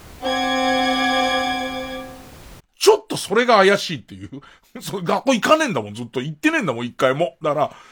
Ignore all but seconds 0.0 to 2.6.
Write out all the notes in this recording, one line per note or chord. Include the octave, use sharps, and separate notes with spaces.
C4 F#5 D6 G#6